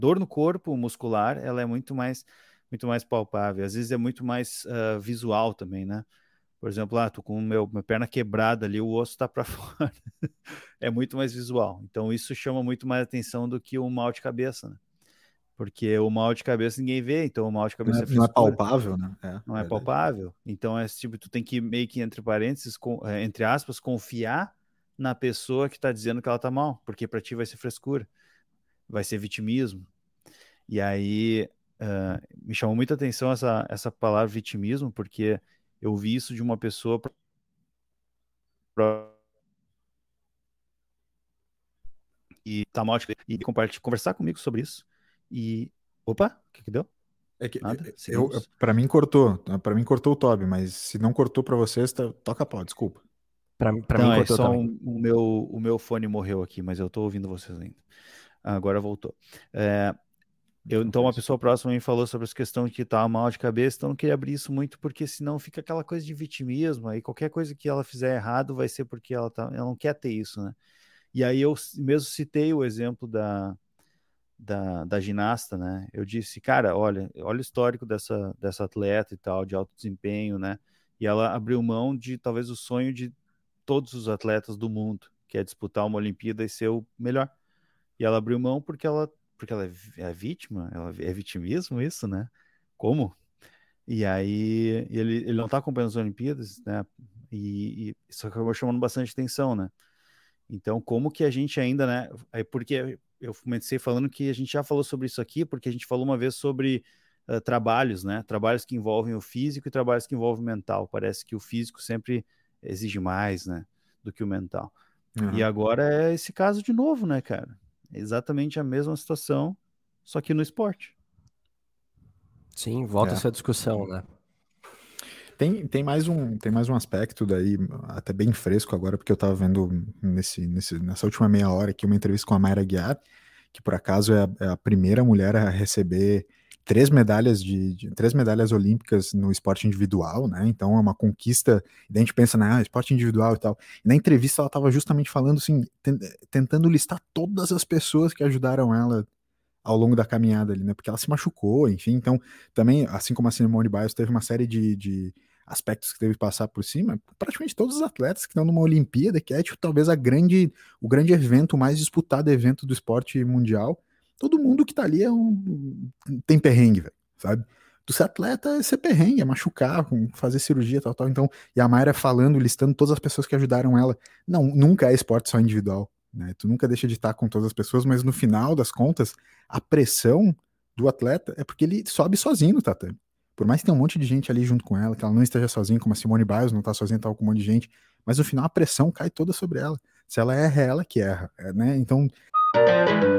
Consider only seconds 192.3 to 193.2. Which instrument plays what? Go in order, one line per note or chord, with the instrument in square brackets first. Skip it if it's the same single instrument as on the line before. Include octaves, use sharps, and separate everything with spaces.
[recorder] D#6
[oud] B2 A#4 [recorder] D5
[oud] F3 C4
E3 G#3 B4
[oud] G2 [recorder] B4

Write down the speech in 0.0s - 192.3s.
dor no corpo muscular, ela é muito mais muito mais palpável. Às vezes é muito mais uh, visual também, né? Por exemplo, ah, tô com meu, minha perna quebrada ali, o osso está para fora. é muito mais visual. Então isso chama muito mais atenção do que o mal de cabeça, né? Porque o mal de cabeça ninguém vê, então o mal de cabeça não é, não é palpável, né? É, não é, é palpável. Então é tipo, tu tem que meio que entre parênteses, com, é, entre aspas, confiar na pessoa que está dizendo que ela tá mal, porque para ti vai ser frescura, vai ser vitimismo. E aí uh, me chamou muita atenção essa, essa palavra vitimismo, porque eu vi isso de uma pessoa pra, pra, e tá mal e compartilhar, conversar comigo sobre isso. E opa, o que, que deu? É que Nada? eu, eu para mim cortou, para mim cortou o Toby, mas se não cortou para vocês, tá, toca pau, desculpa. Para mim é cortou só um, o meu o meu fone morreu aqui, mas eu tô ouvindo vocês ainda. Agora voltou. É, eu, então, uma pessoa próxima me falou sobre essa questão de que estava mal de cabeça, então não queria abrir isso muito, porque senão fica aquela coisa de vitimismo, aí qualquer coisa que ela fizer errado vai ser porque ela, tá, ela não quer ter isso, né? E aí eu mesmo citei o exemplo da, da, da ginasta, né? Eu disse, cara, olha, olha o histórico dessa, dessa atleta e tal, de alto desempenho, né? E ela abriu mão de talvez o sonho de todos os atletas do mundo, que é disputar uma Olimpíada e ser o melhor. E ela abriu mão porque ela porque ela é, é vítima, ela é vitimismo isso, né? Como? E aí ele, ele não está acompanhando as Olimpíadas, né? E, e isso acabou chamando bastante atenção, né? Então, como que a gente ainda, né? Aí porque eu comecei falando que a gente já falou sobre isso aqui, porque a gente falou uma vez sobre uh, trabalhos, né? Trabalhos que envolvem o físico e trabalhos que envolvem o mental. Parece que o físico sempre exige mais, né? Do que o mental. Uhum. E agora é esse caso de novo, né, cara? É exatamente a mesma situação, só que no esporte. Sim, volta é. essa discussão, né? Tem, tem, mais um, tem mais um aspecto daí, até bem fresco agora, porque eu estava vendo nesse, nesse, nessa última meia hora aqui uma entrevista com a Mayra Guiar, que por acaso é a, é a primeira mulher a receber três medalhas de, de, três medalhas olímpicas no esporte individual, né? Então é uma conquista. E a gente pensa, né, ah, esporte individual e tal. E na entrevista ela estava justamente falando assim, tentando listar todas as pessoas que ajudaram ela ao longo da caminhada ali, né? Porque ela se machucou, enfim. Então, também, assim como a Simone Biles teve uma série de, de aspectos que teve que passar por cima, praticamente todos os atletas que estão numa Olimpíada, que é tipo, talvez a grande, o grande evento, o mais disputado evento do esporte mundial, todo mundo que tá ali é um, tem perrengue, sabe? Do ser atleta é ser perrengue, é machucar, fazer cirurgia, tal, tal. Então, e a Mayra falando, listando todas as pessoas que ajudaram ela. Não, nunca é esporte só individual, né? Tu nunca deixa de estar com todas as pessoas, mas no final das contas, a pressão do atleta é porque ele sobe sozinho no tatame. Por mais que tenha um monte de gente ali junto com ela, que ela não esteja sozinha, como a Simone Biles não está sozinha, tá com um monte de gente, mas no final a pressão cai toda sobre ela. Se ela erra, é ela que erra, é, né? Então